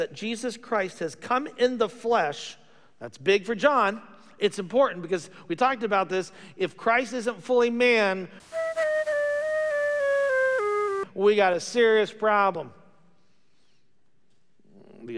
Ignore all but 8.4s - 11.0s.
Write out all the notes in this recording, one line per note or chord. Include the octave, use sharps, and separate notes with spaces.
E5
E5
D#5
D#5
D5
D#5
D5
C#5
C5
G#4
G4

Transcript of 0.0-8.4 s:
that Jesus Christ has come in the flesh, that's big for John. It's important because we talked about this. If Christ isn't fully man,